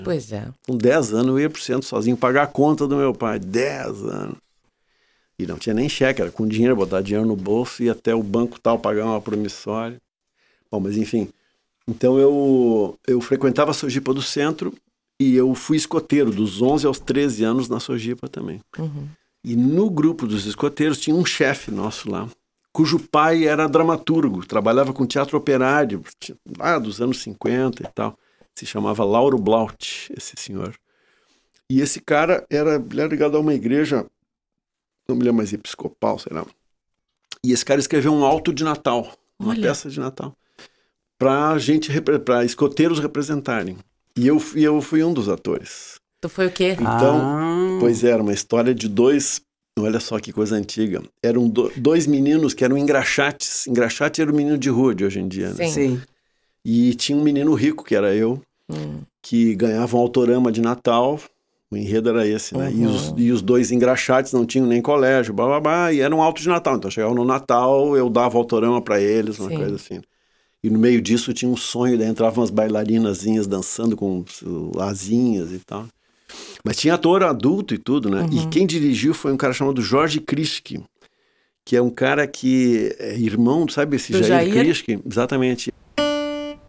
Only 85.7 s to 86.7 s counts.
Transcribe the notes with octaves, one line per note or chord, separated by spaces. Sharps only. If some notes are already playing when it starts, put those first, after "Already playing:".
D4